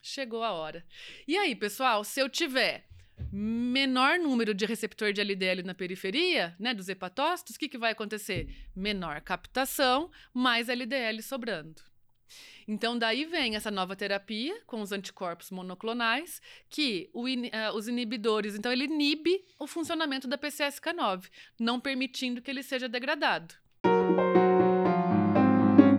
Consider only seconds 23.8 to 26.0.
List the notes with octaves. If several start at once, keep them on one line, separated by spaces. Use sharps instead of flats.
F#3 A#4
A#4
F#3
C5
F#3 F#4
F#3
F3 F4
G#2
G#2 C4
G#2
C#4